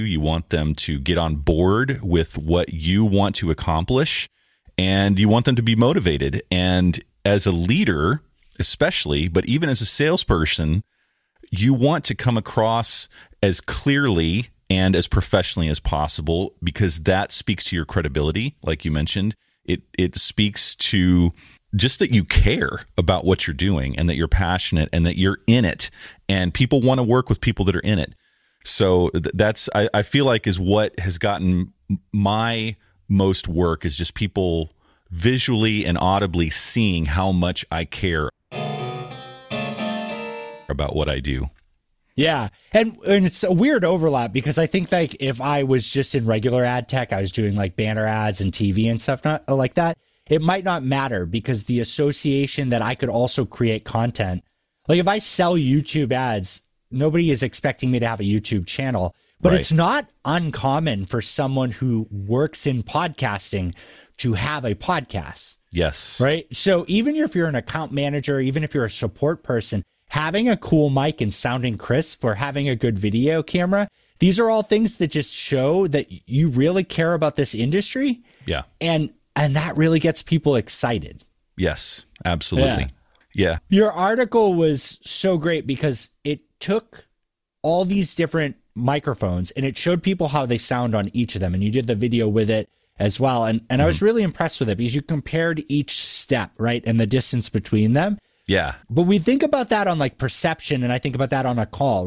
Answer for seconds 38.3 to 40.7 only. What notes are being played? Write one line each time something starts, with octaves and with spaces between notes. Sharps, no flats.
B2 D3 G#3 A#3
C2 B2
C4
A#2 C#3 G#3 A3 D4 F4
G3 A3 C4 D4 D#4 F4
D4 E4 A#4